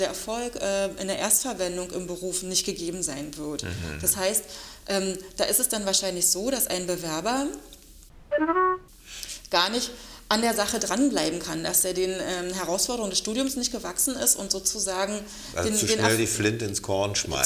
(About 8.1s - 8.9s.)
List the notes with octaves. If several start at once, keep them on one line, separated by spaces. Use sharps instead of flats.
D5
D#4
E4
F#4